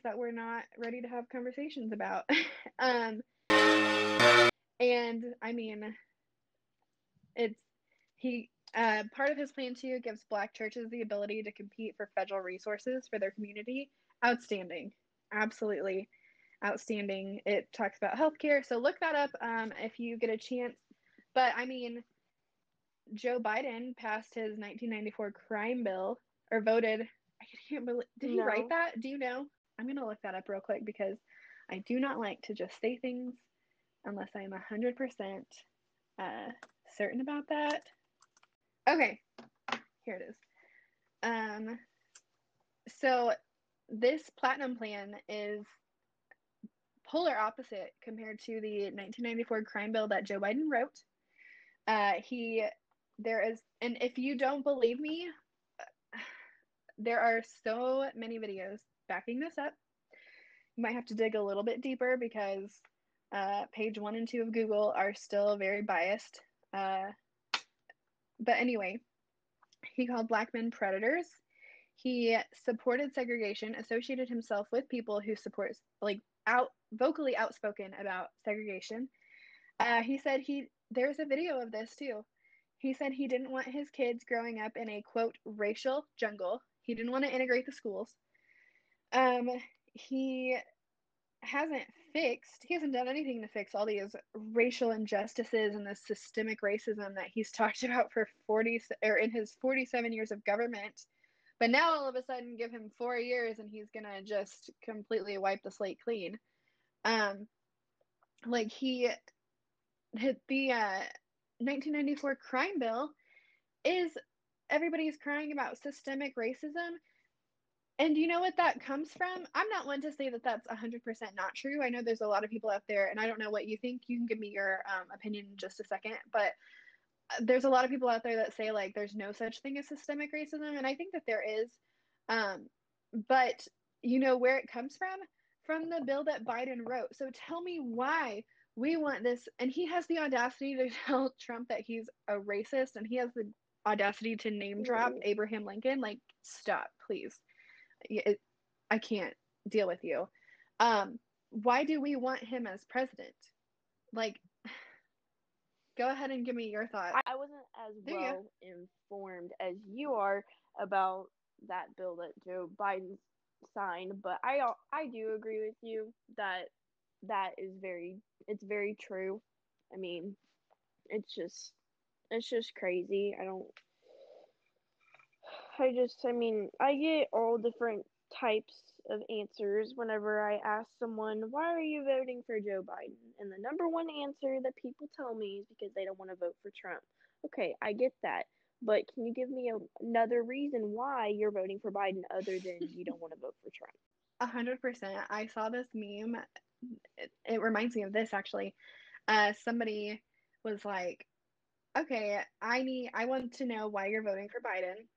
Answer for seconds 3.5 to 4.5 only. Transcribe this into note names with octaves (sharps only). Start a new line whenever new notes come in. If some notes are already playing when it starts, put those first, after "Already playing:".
Already playing: G#2
A#2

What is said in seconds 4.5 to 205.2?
and I mean, it's he uh, part of his plan too gives black churches the ability to compete for federal resources for their community. Outstanding, absolutely outstanding. It talks about healthcare, so look that up um, if you get a chance. But I mean, Joe Biden passed his 1994 crime bill or voted. I can't believe. Did he no. write that? Do you know? I'm gonna look that up real quick because I do not like to just say things unless I am hundred percent uh, certain about that. Okay, here it is. Um, so this platinum plan is polar opposite compared to the 1994 crime bill that Joe Biden wrote. Uh, he, there is, and if you don't believe me, there are so many videos backing this up. You might have to dig a little bit deeper because uh, page one and two of Google are still very biased. Uh, but anyway, he called black men predators. He supported segregation, associated himself with people who support like out vocally outspoken about segregation. Uh, he said he there's a video of this too. He said he didn't want his kids growing up in a quote racial jungle. He didn't want to integrate the schools. Um, he hasn't fixed, he hasn't done anything to fix all these racial injustices and the systemic racism that he's talked about for 40 or in his 47 years of government. But now all of a sudden give him 4 years and he's going to just completely wipe the slate clean. Um like he hit the uh 1994 crime bill is everybody's crying about systemic racism and you know what that comes from? I'm not one to say that that's 100% not true. I know there's a lot of people out there, and I don't know what you think. You can give me your um, opinion in just a second. But uh, there's a lot of people out there that say, like, there's no such thing as systemic racism. And I think that there is. Um, but you know where it comes from? From the bill that Biden wrote. So tell me why we want this. And he has the audacity to tell Trump that he's a racist, and he has the audacity to name drop Abraham Lincoln. Like, stop, please it, I can't deal with you. Um, why do we want him as president? Like, go ahead and give me your thoughts. I wasn't as do well informed as you are about that bill that Joe Biden signed, but I I do agree with you that that is very it's very true. I mean, it's just it's just crazy. I don't I just, I mean, I get all different types of answers whenever I ask someone, why are you voting for Joe Biden? And the number one answer that people tell me is because they don't want to vote for Trump. Okay, I get that. But can you give me a, another reason why you're voting for Biden other than you don't want to vote for Trump? A hundred percent. I saw this meme. It, it reminds me of this actually. Uh, somebody was like, okay, I need, I want to know why you're voting for Biden.